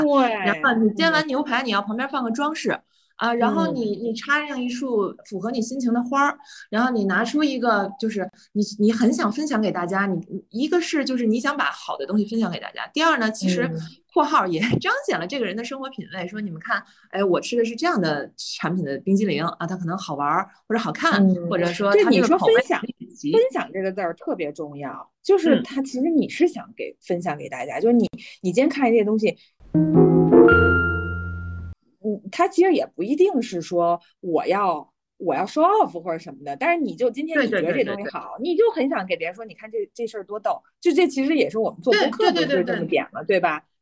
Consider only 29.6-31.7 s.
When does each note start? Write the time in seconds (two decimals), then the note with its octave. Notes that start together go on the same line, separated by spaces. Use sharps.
29.74 E3 D#4
29.94 E3 C4 F#4 G#4
30.32 C4 E4 F4 A4 A#4
30.48 F2 F6